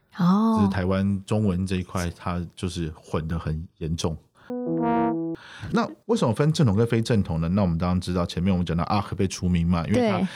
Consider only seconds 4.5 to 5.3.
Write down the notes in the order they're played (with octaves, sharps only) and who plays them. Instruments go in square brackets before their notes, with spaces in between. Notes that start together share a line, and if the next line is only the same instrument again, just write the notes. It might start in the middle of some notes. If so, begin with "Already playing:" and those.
Already playing: [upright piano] B3
E3
[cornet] A#3
[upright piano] E3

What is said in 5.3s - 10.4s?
那为什么分正统跟非正统呢？那我们当然知道，前面我们讲到阿克被除名嘛，因为它